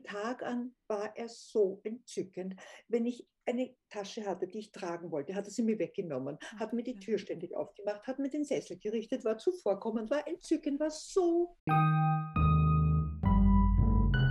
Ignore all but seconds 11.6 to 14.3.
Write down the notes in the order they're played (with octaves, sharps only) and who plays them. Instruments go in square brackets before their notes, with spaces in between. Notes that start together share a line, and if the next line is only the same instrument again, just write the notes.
[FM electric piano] D#3 G5 D#6
[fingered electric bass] D#2 D#3 G#3 [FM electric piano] D#6
[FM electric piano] G1 F2 B5 [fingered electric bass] G3
[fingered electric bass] G2 C#3 A3
[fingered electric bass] F1 C3 G#3 [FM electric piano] F#6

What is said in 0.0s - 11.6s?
Tag an war er so entzückend. Wenn ich eine Tasche hatte, die ich tragen wollte, hat er sie mir weggenommen, hat mir die Tür ständig aufgemacht, hat mir den Sessel gerichtet, war zuvorkommend, war entzückend, war so